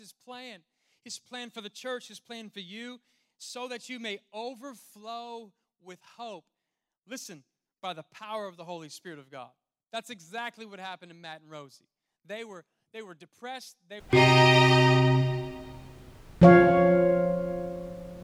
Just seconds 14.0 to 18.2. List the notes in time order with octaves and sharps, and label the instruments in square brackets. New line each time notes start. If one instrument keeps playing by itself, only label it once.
[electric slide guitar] C3 [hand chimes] F#4 [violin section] G4 D#5 A#5
[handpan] F3 C#5 F5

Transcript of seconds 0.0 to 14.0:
his plan, his plan for the church, his plan for you, so that you may overflow with hope. Listen, by the power of the Holy Spirit of God. That's exactly what happened to Matt and Rosie. They were, they were depressed, they